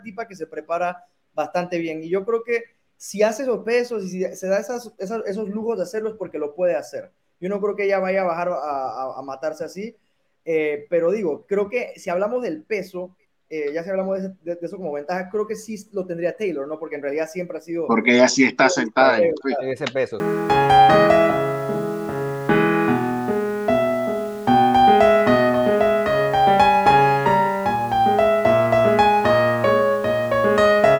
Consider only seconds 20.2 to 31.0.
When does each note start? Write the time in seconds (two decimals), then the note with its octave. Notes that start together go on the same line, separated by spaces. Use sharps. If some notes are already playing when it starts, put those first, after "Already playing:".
Already playing: E3 G#3
20.49 C#3 G#5
20.70 G5
20.89 E3 G#3 D#5
21.10 E5
21.30 C#3 E5
21.69 E3 G#3
22.09 C#3
22.49 E3 G#3
22.88 B2
23.28 G#3
23.68 B2 E5
24.07 G#3
24.47 B2 G5
24.75 G5
24.88 G#3
25.00 E5
25.26 B2 D#5
25.54 D#5
25.66 G#3
25.81 E5
26.06 C#3 D#5
26.34 G5
26.47 G3
26.60 G#5
26.86 C#3 G#5
27.26 G3 A#5
27.65 A#2 G#5
27.92 G5
28.06 G#3
28.19 E5
28.45 A#2 E5
28.72 E5
28.85 G#3
28.99 G#5
29.24 A#2 D#5
29.64 G#3 C#5
30.04 A#2 D#5
30.31 C#5
30.44 G#3
30.58 D#5
30.83 C#3 E5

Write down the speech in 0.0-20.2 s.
tipa que se prepara bastante bien. Y yo creo que si hace esos pesos y si se da esos lujos de hacerlos porque lo puede hacer. Yo no creo que ella vaya a bajar a, matarse así, eh, pero digo, creo que si hablamos del peso, eh, ya si hablamos de, eso como ventaja, creo que sí lo tendría Taylor, ¿no? Porque en realidad siempre ha sido... Porque ella sí está sentada en, ese peso,